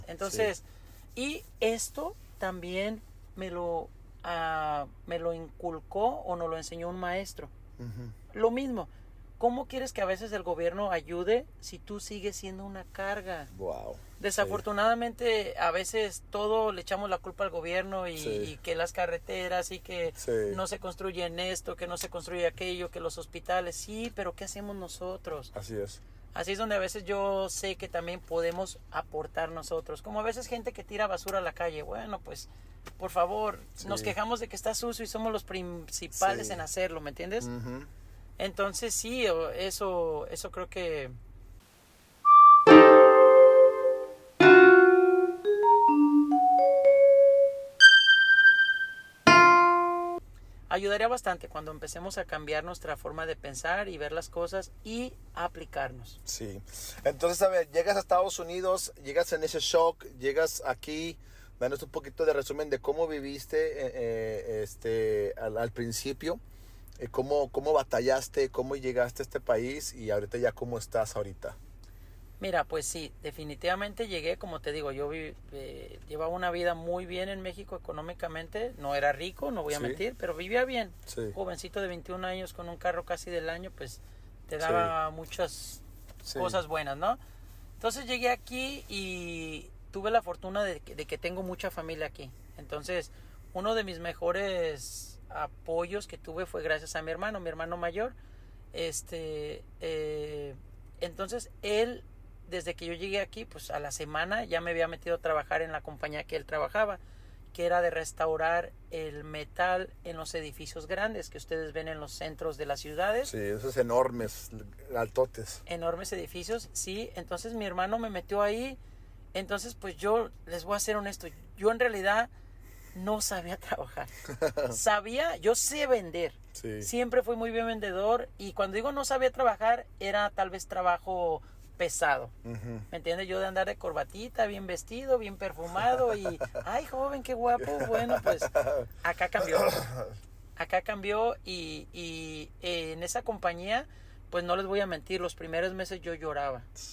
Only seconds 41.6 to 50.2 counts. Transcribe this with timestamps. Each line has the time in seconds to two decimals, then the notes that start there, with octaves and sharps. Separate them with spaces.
42.25 D6
42.67 D#4 G4 A4 C5
44.40 F4 F#4
45.45 G#4
45.63 A#5
45.88 D4
46.31 F#5
46.59 C#5
46.85 C#5
47.80 G6
49.27 F4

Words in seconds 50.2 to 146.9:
ayudaría bastante cuando empecemos a cambiar nuestra forma de pensar y ver las cosas y aplicarnos. Sí. Entonces, a ver, llegas a Estados Unidos, llegas en ese shock, llegas aquí, danos un poquito de resumen de cómo viviste eh, eh, este, al, principio, eh, cómo, cómo batallaste, cómo llegaste a este país y ahorita ya cómo estás ahorita. Mira, pues sí, definitivamente llegué, como te digo, yo eh, llevaba una vida muy bien en México económicamente, no era rico, no voy a mentir, pero vivía bien. Jovencito de 21 años con un carro casi del año, pues te daba muchas cosas buenas, ¿no? Entonces llegué aquí y tuve la fortuna de que, tengo mucha familia aquí. Entonces, uno de mis mejores apoyos que tuve fue gracias a mi hermano, mi hermano mayor. Este, eh, entonces él desde que yo llegué aquí, pues a la semana ya me había metido a trabajar en la compañía que él trabajaba, que era de restaurar el metal en los edificios grandes que ustedes ven en los centros de las ciudades. Sí, esos enormes, altotes. Enormes edificios, sí. Entonces mi hermano me metió ahí. Entonces, pues yo les voy a ser honesto, yo en realidad no sabía trabajar. sabía, yo sé vender. Siempre fui muy bien vendedor y cuando digo no sabía trabajar era tal vez trabajo pesado. ¿Me entiendes? Yo de andar de corbatita, bien vestido, bien perfumado y, ay, joven, qué guapo. Bueno, pues acá cambió. Acá cambió y, y en esa compañía, pues no les voy a mentir, los primeros meses yo lloraba.